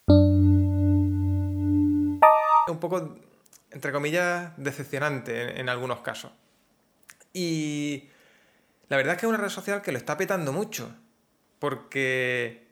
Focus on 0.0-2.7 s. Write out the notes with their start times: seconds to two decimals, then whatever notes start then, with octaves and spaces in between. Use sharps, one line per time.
0.08 F#2 D4
2.22 D#5 A5 A#5 D6 D#6